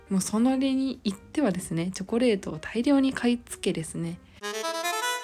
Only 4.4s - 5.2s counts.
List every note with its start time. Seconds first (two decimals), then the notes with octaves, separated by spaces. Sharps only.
4.43 G#3
4.53 A3
4.63 E4
4.73 E4
4.83 F4
4.92 A4
5.02 B4